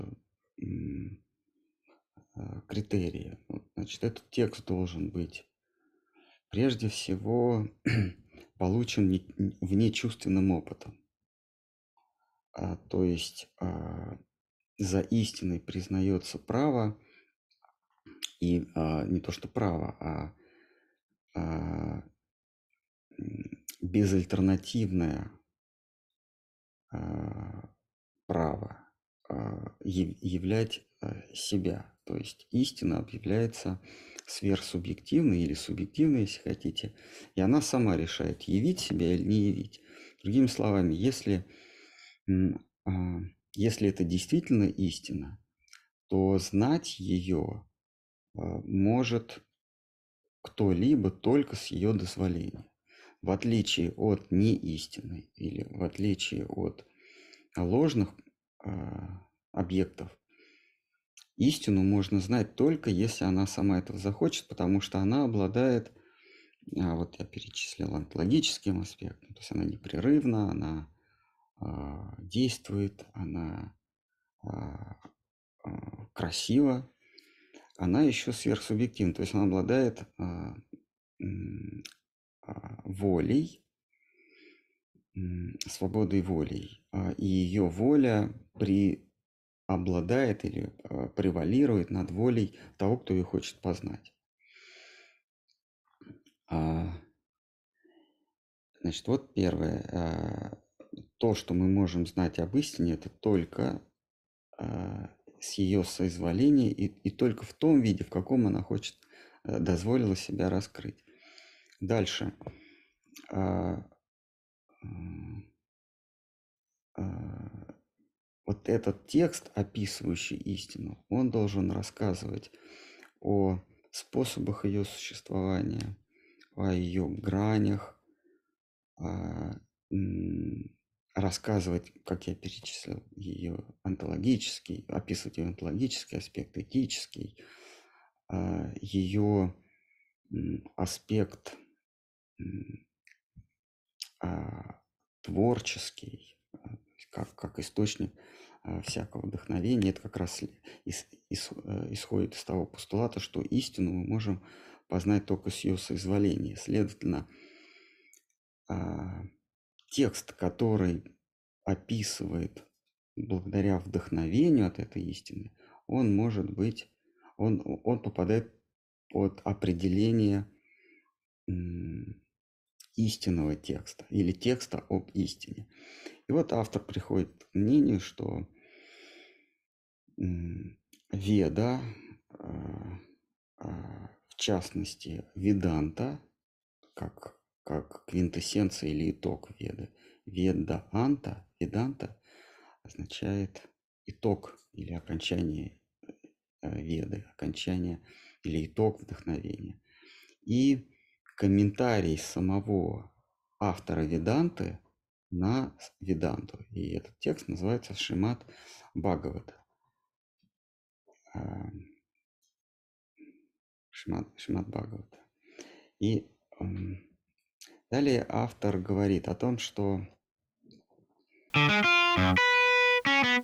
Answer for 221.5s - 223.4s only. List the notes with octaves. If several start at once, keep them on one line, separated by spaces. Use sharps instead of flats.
D3
G#3
F4
F#2
B4
C#4
B3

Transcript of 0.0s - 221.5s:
э, критерии. Значит, этот текст должен быть прежде всего получен внечувственным опытом. А, то есть а, за истиной признается право, и а, не то что право, а, а безальтернативное а, право а, являть а, себя. То есть истина объявляется сверхсубъективной или субъективной, если хотите, и она сама решает, явить себя или не явить. Другими словами, если а, если это действительно истина, то знать ее может кто-либо только с ее дозволения. В отличие от неистины или в отличие от ложных э, объектов, истину можно знать только если она сама этого захочет, потому что она обладает, а вот я перечислил онтологическим аспектом, то есть она непрерывна, она а, действует, она а, а, красива, она еще сверхсубъективна, то есть она обладает волей, свободой волей, и ее воля при обладает или превалирует над волей того, кто ее хочет познать. Значит, вот первое то, что мы можем знать об истине, это только с ее соизволения и, и только в том виде, в каком она хочет, э, дозволила себя раскрыть. Дальше. Э, э, вот этот текст, описывающий истину, он должен рассказывать о способах ее существования, о ее гранях, о, рассказывать, как я перечислил, ее онтологический, описывать ее онтологический аспект, этический, а, ее аспект а, творческий, как, как источник всякого вдохновения, это как раз э, исходит из того постулата, что истину мы можем познать только с ее соизволения. Следовательно, текст, который описывает благодаря вдохновению от этой истины, он может быть, он, он попадает под определение истинного текста или текста об истине. И вот автор приходит к мнению, что Веда, а, а, в частности, Веданта, как как квинтэссенция или итог веды. Веда анта, веданта означает итог или окончание э, веды, окончание или итог вдохновения. И комментарий самого автора Веданты на Веданту. И этот текст называется Шимат Бхагавата. Шимат, Шимат Бхагавата. И эм, Далее автор говорит о том, что